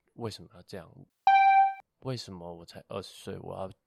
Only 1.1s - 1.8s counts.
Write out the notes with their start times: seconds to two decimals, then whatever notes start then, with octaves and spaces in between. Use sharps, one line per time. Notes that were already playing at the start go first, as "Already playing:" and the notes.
1.27 G5